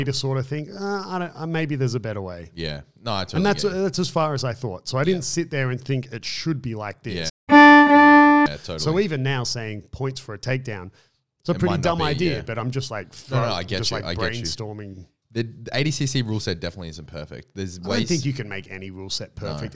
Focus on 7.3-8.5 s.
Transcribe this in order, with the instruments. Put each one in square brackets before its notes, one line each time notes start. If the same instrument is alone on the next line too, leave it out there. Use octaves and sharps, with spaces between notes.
[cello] D4
D4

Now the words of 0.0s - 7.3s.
me to sort of think, uh, I don't, uh, maybe there's a better way. Yeah, no, I totally And that's that's as far as I thought. So I didn't sit there and think it should be like this.